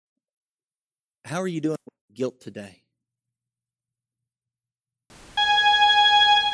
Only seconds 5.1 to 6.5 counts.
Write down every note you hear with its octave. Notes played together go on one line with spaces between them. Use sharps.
G#5